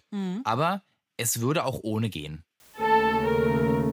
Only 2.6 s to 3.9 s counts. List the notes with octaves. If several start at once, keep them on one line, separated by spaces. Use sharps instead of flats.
D#2 C#3 A3 A4
A#4